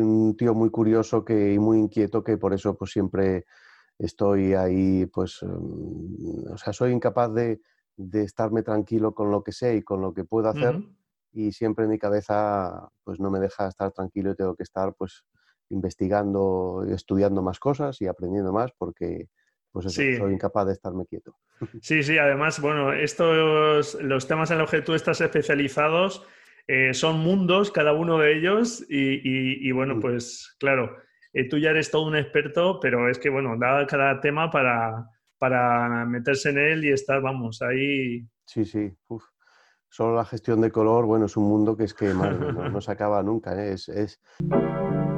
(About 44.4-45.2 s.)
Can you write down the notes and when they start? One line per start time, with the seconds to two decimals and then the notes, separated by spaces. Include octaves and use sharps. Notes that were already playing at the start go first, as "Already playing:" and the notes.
Already playing: D3 F3
44.51 A#3 E4 G4 C#5
44.81 G3
44.89 D3 F3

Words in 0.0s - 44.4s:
un tío muy curioso que, y muy inquieto que por eso pues siempre estoy ahí, pues, mm, o sea, soy incapaz de, de, estarme tranquilo con lo que sé y con lo que puedo hacer. Y siempre mi cabeza pues no me deja estar tranquilo y tengo que estar pues investigando, estudiando más cosas y aprendiendo más porque pues soy incapaz de estarme quieto. Sí, sí, además, bueno, estos, los temas en los que tú estás especializados eh, son mundos, cada uno de ellos, y, bueno, mm. pues claro, eh, tú ya eres todo un experto, pero es que, bueno, da cada tema para, para meterse en él y estar, vamos, ahí. Sí, sí, Solo la gestión de color, bueno, es un mundo que es que no, se acaba nunca. ¿eh? Es, es,